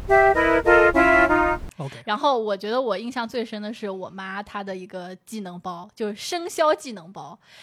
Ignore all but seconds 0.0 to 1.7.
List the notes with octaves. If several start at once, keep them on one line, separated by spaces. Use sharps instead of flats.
G4 E5
E4 A#4 B4 D#5
F4 A4 A#4 D#5
C#4 E4 F4 E5
D#4 F4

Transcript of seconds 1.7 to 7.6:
，OK，然后我觉得我印象最深的是我妈她的一个技能包，就是生肖技能包，